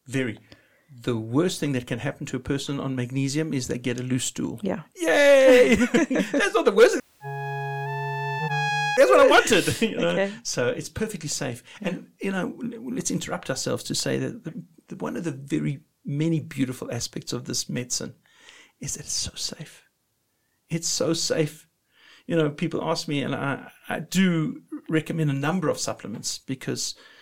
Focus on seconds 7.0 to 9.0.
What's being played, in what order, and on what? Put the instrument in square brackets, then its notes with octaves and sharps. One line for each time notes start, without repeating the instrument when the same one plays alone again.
[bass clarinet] C#3 [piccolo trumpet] G#5
[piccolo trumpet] A5
[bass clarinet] D#3
[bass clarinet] D3 [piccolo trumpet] G#5
[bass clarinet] D3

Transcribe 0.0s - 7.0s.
very. The worst thing that can happen to a person on magnesium is they get a loose stool. Yeah. Yay! that's not the worst thing.